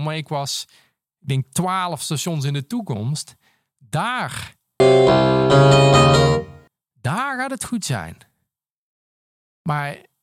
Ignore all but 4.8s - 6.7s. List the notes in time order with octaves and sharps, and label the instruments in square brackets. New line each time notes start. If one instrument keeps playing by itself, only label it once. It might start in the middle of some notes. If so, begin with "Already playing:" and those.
Already playing: [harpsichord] C3 F#3 F5
C2
C#3
D#5
D#2 D#5
A#4